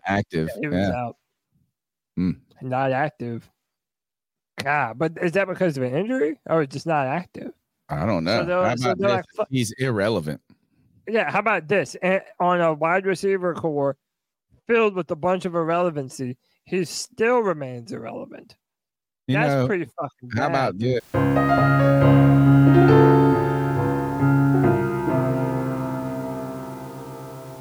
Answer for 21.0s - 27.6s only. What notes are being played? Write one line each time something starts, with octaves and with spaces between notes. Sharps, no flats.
C#2 C5
D#5
F5
C#3 D#5
C#5
C#2 C5
C#3
D#4
F4
F#4
C#2 A4
C#3
C#2
C#3
F#4
C2 F4
C3 D#3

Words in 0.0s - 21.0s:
active. He was Yeah. out. Hmm. Not active. God, but is that because of an injury or just not active? I don't know. So they're- so they're like, He's irrelevant. Yeah, how about this? On a wide receiver core filled with a bunch of irrelevancy, he still remains irrelevant. You That's know, pretty fucking How about dude.